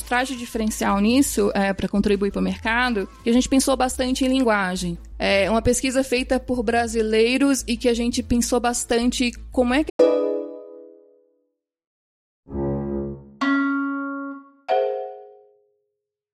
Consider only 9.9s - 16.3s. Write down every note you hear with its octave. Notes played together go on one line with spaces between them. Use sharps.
D4 E4 G#4 B4 D5 D#5
C#2
C#4
G#4 A#4 C5 E5 F#5